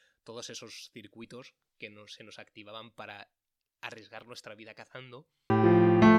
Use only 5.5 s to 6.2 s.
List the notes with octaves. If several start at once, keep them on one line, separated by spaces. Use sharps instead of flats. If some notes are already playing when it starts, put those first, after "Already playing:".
Already playing: A2 G4
F3
A3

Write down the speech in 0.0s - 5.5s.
todos esos circuitos que no, se nos activaban para arriesgar nuestra vida cazando,